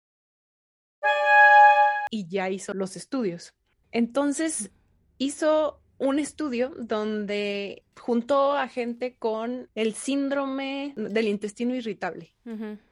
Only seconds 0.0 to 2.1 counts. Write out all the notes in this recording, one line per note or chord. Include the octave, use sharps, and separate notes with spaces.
D5 G#5